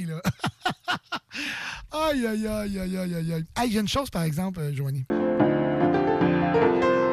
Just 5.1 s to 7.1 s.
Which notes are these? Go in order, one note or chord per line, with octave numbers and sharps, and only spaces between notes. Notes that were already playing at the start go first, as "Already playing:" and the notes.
Already playing: D2 D3 F3 A3
C4
D2 D3 F3 D#4
F2 D3 F3 F4
G4
A4
F2 D3 F3
F4
A#4
C2 C3 F3 A4
C5